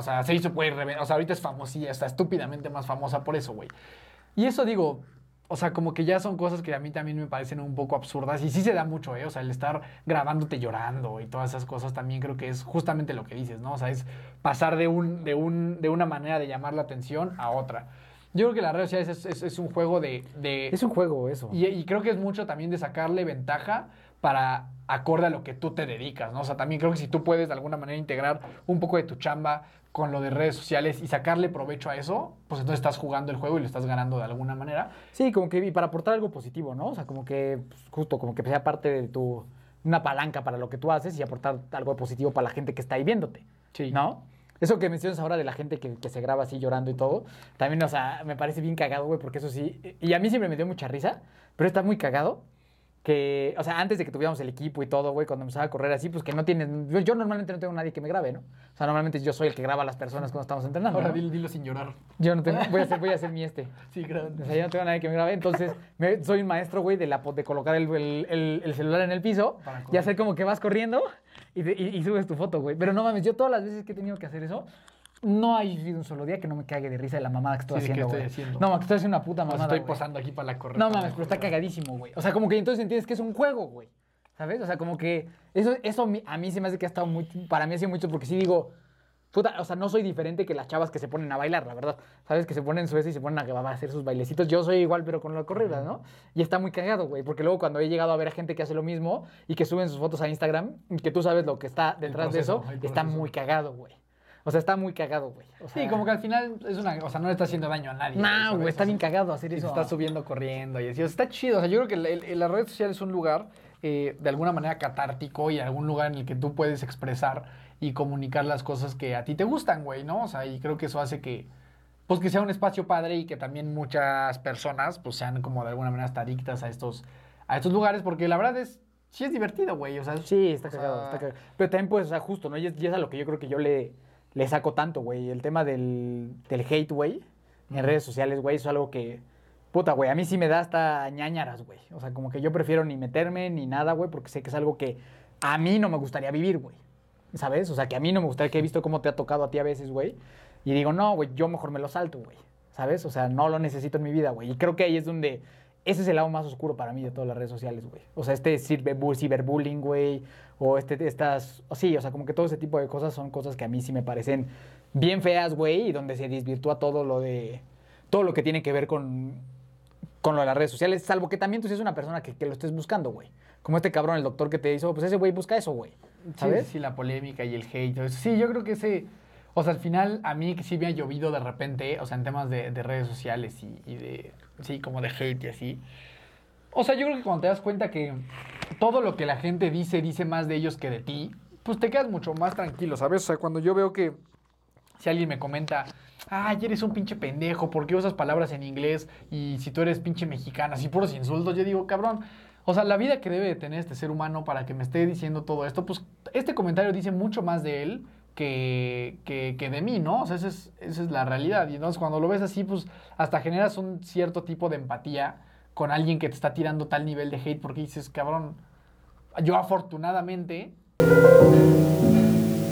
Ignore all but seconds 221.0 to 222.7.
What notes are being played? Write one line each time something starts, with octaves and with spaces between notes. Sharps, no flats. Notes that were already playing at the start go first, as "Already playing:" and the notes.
Already playing: E2 C3 E3 A#4 B4
B4
C5
F#2 D#3
A2 E3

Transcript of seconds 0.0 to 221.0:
O sea, se hizo, güey, O sea, ahorita es famosilla, está estúpidamente más famosa por eso, güey. Y eso digo, o sea, como que ya son cosas que a mí también me parecen un poco absurdas. Y sí se da mucho, ¿eh? O sea, el estar grabándote llorando y todas esas cosas también creo que es justamente lo que dices, ¿no? O sea, es pasar de, un, de, un, de una manera de llamar la atención a otra. Yo creo que las redes sociales es, es- es un juego de... de Es un juego eso. y, y creo que es mucho también de sacarle ventaja para acorde a lo que tú te dedicas, ¿no? O sea, también creo que si tú puedes de alguna manera integrar un poco de tu chamba con lo de redes sociales y sacarle provecho a eso, pues entonces estás jugando el juego y lo estás ganando de alguna manera. Sí, como que y para aportar algo positivo, ¿no? O sea, como que pues, justo como que sea parte de tu una palanca para lo que tú haces y aportar algo positivo para la gente que está ahí viéndote. Sí. ¿No? Eso que mencionas ahora de la gente que, que se graba así llorando y todo, también, o sea, me parece bien cagado, güey, porque eso sí, y a mí siempre me dio mucha risa, pero está muy cagado que, o sea, antes de que tuviéramos el equipo y todo, güey, cuando empezaba a correr así, pues que no tienen, yo, yo normalmente no tengo nadie que me grabe, ¿no? O sea, normalmente yo soy el que graba a las personas cuando estamos entrenando. Ahora ¿no? dilo, dilo sin llorar. Yo no tengo, voy a hacer, voy a hacer mi este. Sí, grande. O sea, yo no tengo nadie que me grabe. Entonces, me- soy un maestro, güey, de, la, de colocar el, el- el- el celular en el piso y hacer como que vas corriendo y- y subes tu foto, güey. Pero no mames, yo todas las veces que he tenido que hacer eso, no ha habido un solo día que no me cague de risa de la mamada que estoy Sí, haciendo, estoy güey. haciendo. No, que estoy haciendo una puta Pues mamada, estoy güey. posando aquí para la correr. No mames, pero está cagadísimo, güey. O sea, como que entonces entiendes que es un juego, güey. ¿Sabes? O sea, como que eso, eso a mí- se me hace que ha estado muy... Para mí ha sido mucho porque sí digo... Puta, o sea, no soy diferente que las chavas que se ponen a bailar, la verdad. ¿Sabes? Que se ponen en Suecia y se ponen a, a hacer sus bailecitos. Yo soy igual, pero con la corrida, ¿no? Y está muy cagado, güey. Porque luego cuando he llegado a ver a gente que hace lo mismo y que suben sus fotos a Instagram, que tú sabes lo que está detrás proceso, de eso, está muy cagado, güey. O sea, está muy cagado, güey. O sea, Sí, como que al final es una... O sea, no le está haciendo daño a nadie. No, güey, está bien cagado hacer Y eso. está subiendo corriendo y así. O sea, está chido. O sea, yo creo que el- el- la red social es un lugar eh, de alguna manera catártico y algún lugar en el que tú puedes expresar y comunicar las cosas que a ti te gustan, güey, ¿no? O sea, y creo que eso hace que, pues, que sea un espacio padre y que también muchas personas, pues, sean como de alguna manera hasta adictas a estos, a estos lugares, porque la verdad es, sí es divertido, güey. O sea, Sí, está sea, cagado, está cagado. Pero también, pues, o sea, justo, ¿no? Y es, y es a lo que yo creo que yo le, le saco tanto, güey. El tema del, del hate, güey, en redes sociales, güey, eso es algo que, puta, güey, a mí sí me da hasta ñañaras, güey. O sea, como que yo prefiero ni meterme ni nada, güey, porque sé que es algo que a mí no me gustaría vivir, güey. ¿Sabes? O sea, que a mí no me gustaría que he visto cómo te ha tocado a ti a veces, güey. Y digo, no, güey, yo mejor me lo salto, güey. ¿Sabes? O sea, no lo necesito en mi vida, güey. Y creo que ahí es donde ese es el lado más oscuro para mí de todas las redes sociales, güey. O sea, este ciberbu- ciberbullying, güey, o este, estas, o sí, o sea, como que todo ese tipo de cosas son cosas que a mí sí me parecen bien feas, güey, y donde se desvirtúa todo lo de, todo lo que tiene que ver con, con lo de las redes sociales, salvo que también tú seas una persona que, que lo estés buscando, güey. Como este cabrón, el doctor que te hizo, pues ese güey busca eso, güey. ¿Sabes? Sí, sí, la polémica y el hate. Sí, yo creo que ese. O sea, al final, a mí que sí me ha llovido de repente, o sea, en temas de, de redes sociales y, de. Sí, como de hate y así. O sea, yo creo que cuando te das cuenta que todo lo que la gente dice, dice más de ellos que de ti, pues te quedas mucho más tranquilo, ¿sabes? O sea, cuando yo veo que si alguien me comenta, ay, eres un pinche pendejo, ¿por qué usas palabras en inglés? Y si tú eres pinche mexicana, así puros insultos, yo digo, cabrón, o sea, la vida que debe de tener este ser humano para que me esté diciendo todo esto, pues este comentario dice mucho más de él que, que, que de mí, ¿no? O sea, esa es, esa es la realidad. Y entonces cuando lo ves así, pues hasta generas un cierto tipo de empatía con alguien que te está tirando tal nivel de hate porque dices, cabrón, yo afortunadamente